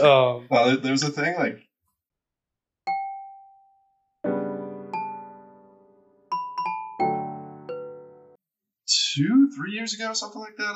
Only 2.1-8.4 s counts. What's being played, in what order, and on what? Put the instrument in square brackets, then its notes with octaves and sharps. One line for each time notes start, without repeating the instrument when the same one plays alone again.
[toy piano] G5
[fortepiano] C#3 G3 B3 D4
[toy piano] A5
B5
B5
A5
[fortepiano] D3 F#3 A3 [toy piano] G5
[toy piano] B4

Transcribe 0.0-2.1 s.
Um, Uh, there- there was a thing like